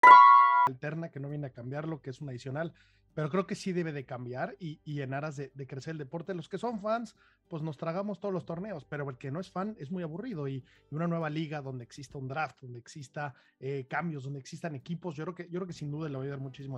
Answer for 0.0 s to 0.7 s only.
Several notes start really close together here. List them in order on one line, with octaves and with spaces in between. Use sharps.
B5 F5 C#6